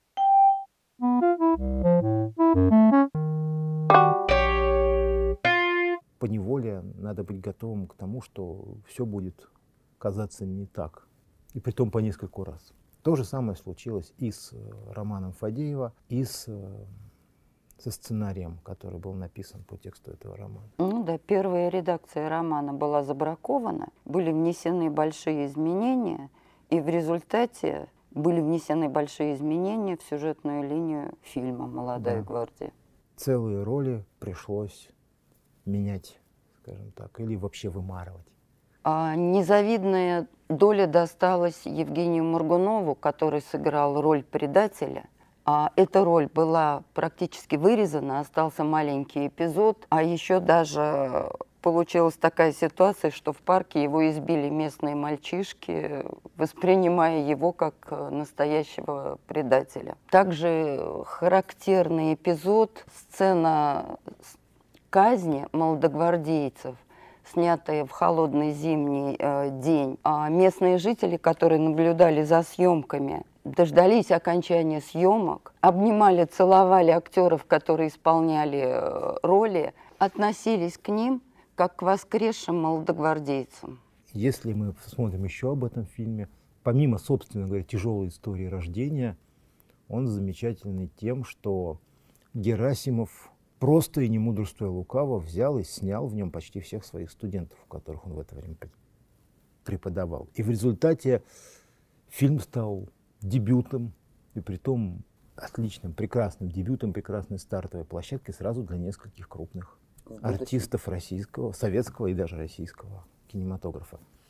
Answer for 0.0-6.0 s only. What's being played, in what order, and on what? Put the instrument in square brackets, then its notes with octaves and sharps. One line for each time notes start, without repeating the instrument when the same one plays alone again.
[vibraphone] G5
[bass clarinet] B3
F4
E4
C2
F3
A2
E4
F#2
A3
C#4
[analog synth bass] D#3
[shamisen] G3 F#4
[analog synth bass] A#1 [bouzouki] G4 C#5
[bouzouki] F4